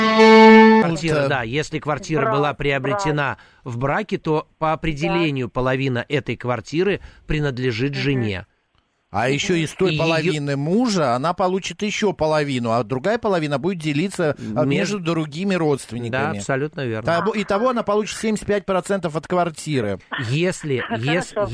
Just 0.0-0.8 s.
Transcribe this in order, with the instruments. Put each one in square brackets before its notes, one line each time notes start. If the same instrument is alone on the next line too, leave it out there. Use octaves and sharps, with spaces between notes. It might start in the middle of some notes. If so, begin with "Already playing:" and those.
Already playing: [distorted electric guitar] A3
[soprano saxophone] A4